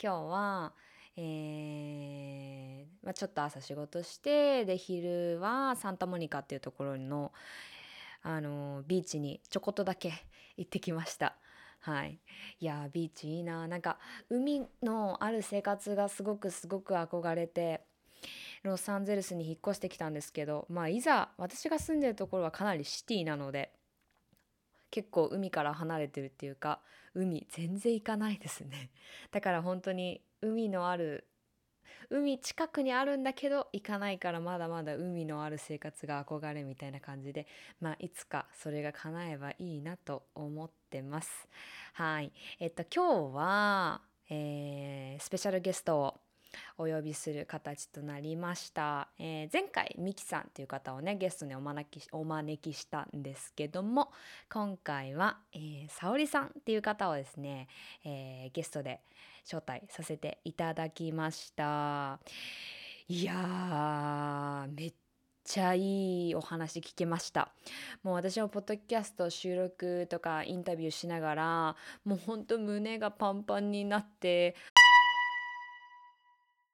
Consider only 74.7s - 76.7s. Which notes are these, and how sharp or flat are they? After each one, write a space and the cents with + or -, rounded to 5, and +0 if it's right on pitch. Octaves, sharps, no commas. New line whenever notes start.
B5 -20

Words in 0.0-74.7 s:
今日は、えー、まあ、ちょっと朝仕事して、で、昼はサンタモニカっていうところの、あの、ビーチにちょこっとだけ行ってきました。はい。いやビーチいいな。なんか、海のある生活がすごくすごく憧れて、ロサンゼルスに引っ越してきたんですけど、まあ、いざ私が住んでるところはかなりシティなので結構海から離れてるっていうか海全然行かないですね。だから本当に海のある海近くにあるんだけど行かないからまだまだ海のある生活が憧れみたいな感じでまあいつかそれが叶えばいいなと思ってます。はい。えっと今日は、えー、スペシャルゲストをお呼びする形となりました、えー、前回ミキさんという方をねゲストにお招きお招きしたんですけども今回は、えー、沙織さんっていう方をですね、えー、ゲストで招待させていただきました。いやーめっちゃいいお話聞けました。もう私もポッドキャスト収録とかインタビューしながら、もうほんと胸がパンパンになって、